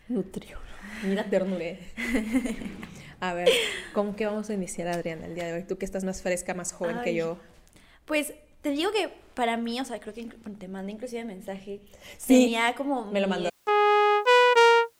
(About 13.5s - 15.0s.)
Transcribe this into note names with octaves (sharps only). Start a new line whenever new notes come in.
G#4
B4
A#4